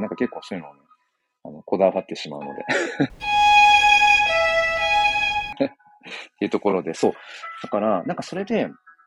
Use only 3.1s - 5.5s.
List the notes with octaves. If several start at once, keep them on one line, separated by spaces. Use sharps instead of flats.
G#5
E5
G#5